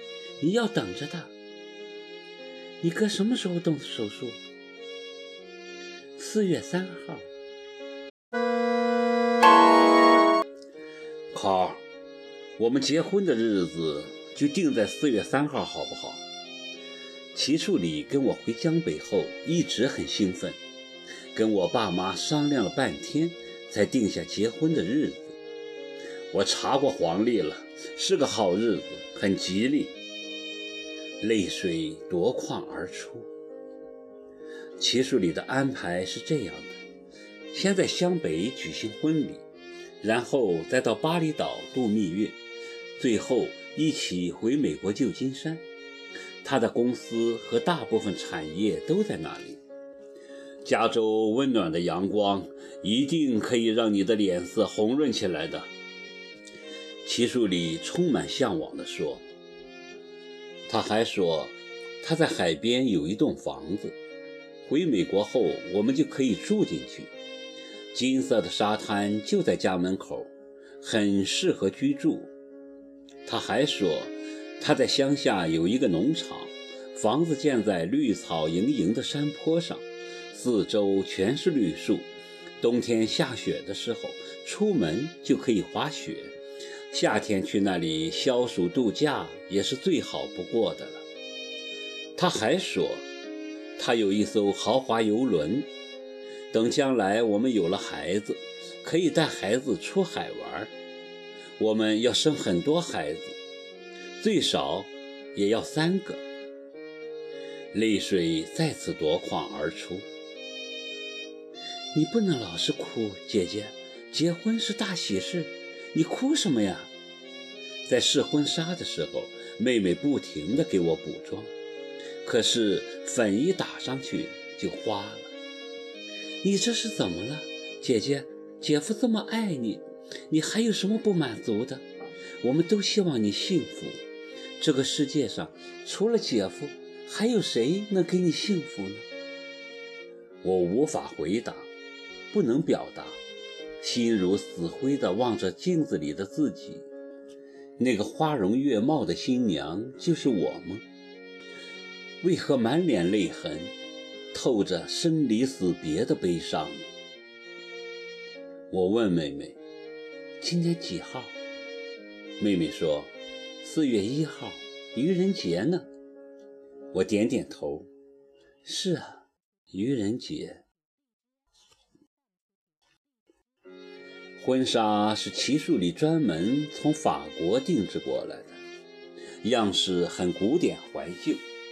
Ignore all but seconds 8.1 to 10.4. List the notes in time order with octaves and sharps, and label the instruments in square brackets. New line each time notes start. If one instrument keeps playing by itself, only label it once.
[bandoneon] A#3 B4
[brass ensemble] G#3 E4 A#5 [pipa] C#5 A5 C6 [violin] C#6